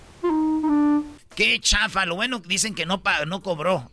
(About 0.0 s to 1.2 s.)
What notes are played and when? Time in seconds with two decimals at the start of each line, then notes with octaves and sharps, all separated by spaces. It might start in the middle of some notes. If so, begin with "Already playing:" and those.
0.24 F4
0.30 D#4
0.63 D#4
0.69 D4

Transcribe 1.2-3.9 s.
que chafa. Lo bueno dicen que no, no cobró.